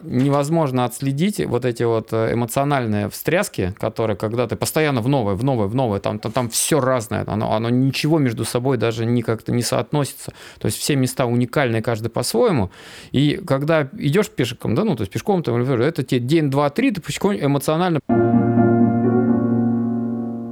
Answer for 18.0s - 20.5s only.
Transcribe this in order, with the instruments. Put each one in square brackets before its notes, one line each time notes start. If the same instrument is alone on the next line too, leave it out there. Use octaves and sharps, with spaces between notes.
[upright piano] A#2 F4
A#2
A#2 F4
A#2
C4 F#4
A#2